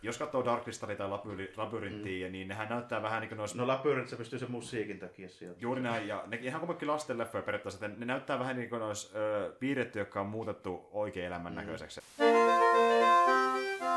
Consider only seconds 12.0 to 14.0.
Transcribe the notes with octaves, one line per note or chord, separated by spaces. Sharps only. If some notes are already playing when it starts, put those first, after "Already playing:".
A#3 D4 D5
F4 F5
F4 C5
A#4
A#3 C5
D5
F4 C5
C4 G4 G5
G4 G5
C4 F4 F5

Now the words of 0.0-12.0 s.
jos katsoo Dark Crystalia tai Labyri- Labyrinttiä, mm. niin nehän näyttää vähän niin kuin noissa No Labyrinth se pystyy sen musiikin takia sijoittamaan. Juuri näin, ja ne ihan kuin lasten leffoja periaatteessa, että ne näyttää vähän niin kuin nois, ö, niinkö piirretty, jotka on muutettu oikein elämän näköiseksi.